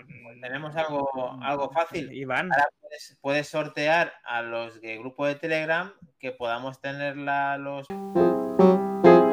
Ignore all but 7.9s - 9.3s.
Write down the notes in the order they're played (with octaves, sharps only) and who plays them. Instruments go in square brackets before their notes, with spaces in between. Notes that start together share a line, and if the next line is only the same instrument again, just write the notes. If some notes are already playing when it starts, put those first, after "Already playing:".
Already playing: [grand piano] G3
[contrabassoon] F3 [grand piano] C4 E4 G#4
[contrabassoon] F#3 [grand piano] G3
[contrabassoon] F3 [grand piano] C4 E4 G#4